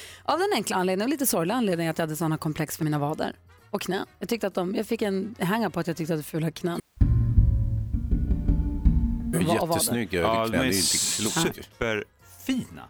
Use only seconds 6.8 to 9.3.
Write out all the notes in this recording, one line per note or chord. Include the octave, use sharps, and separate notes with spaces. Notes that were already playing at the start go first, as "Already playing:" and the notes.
A#2
A2
A#3
D4
D4
D4
A#3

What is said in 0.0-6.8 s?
Av den enkla anledningen, och lite sorglig anledning, att jag hade sådana komplex för mina vader och knän. Jag tyckte att de, jag fick en hänga på att jag tyckte att fula knän